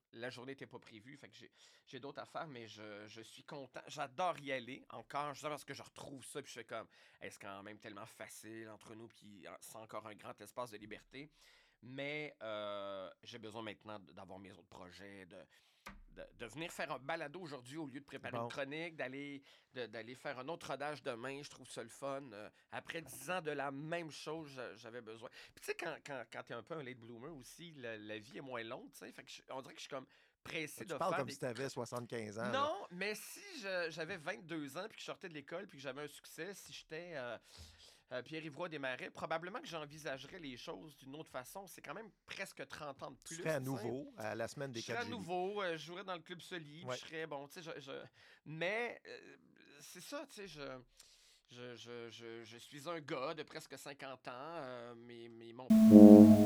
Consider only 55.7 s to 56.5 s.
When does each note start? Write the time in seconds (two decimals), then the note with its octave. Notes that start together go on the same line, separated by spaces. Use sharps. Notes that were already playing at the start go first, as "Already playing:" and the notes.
Already playing: A3
55.90 G#2